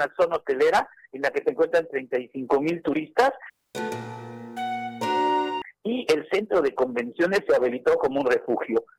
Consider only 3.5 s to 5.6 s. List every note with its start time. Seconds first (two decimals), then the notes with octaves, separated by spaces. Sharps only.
3.75 F3 A3 B3
3.92 A#2
4.57 F#5
5.01 D4 F#4 C5 A#5